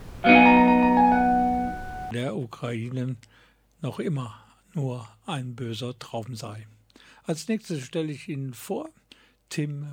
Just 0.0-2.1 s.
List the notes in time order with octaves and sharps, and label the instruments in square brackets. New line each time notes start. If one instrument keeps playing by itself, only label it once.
[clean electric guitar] F#3 B3 D#4 [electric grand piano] F5
[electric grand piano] G#5
A#5
A#5
A#5
A#5
G#5
F#5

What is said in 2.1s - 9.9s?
der Ukraine noch immer nur ein böser Traum sei. Als nächstes stelle ich Ihnen vor Tim